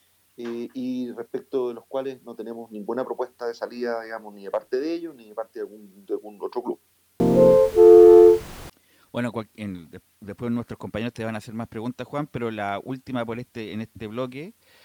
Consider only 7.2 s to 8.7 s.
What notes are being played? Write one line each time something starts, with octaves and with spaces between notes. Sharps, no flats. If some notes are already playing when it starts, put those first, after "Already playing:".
Already playing: C3 F3 A#3 D#4
A4 C5
F4 A4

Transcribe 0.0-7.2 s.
eh, y respecto de los cuales no tenemos ninguna propuesta de salida, digamos, ni de parte de ellos, ni de parte de algún, otro club.